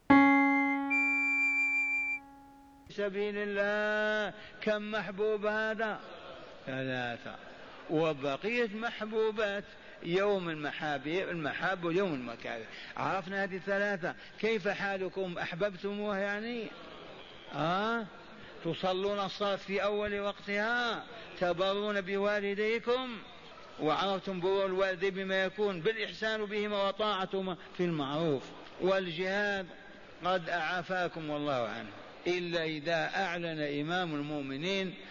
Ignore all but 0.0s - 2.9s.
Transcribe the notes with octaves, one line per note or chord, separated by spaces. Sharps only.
C#4 C7
D7